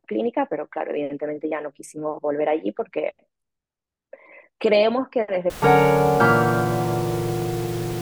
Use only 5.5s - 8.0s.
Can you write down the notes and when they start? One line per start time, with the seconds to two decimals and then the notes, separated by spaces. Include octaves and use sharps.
5.62 D3 F#3 C#4 A#4 C#5 F#5
6.20 A#2 D3 E3 F6 G6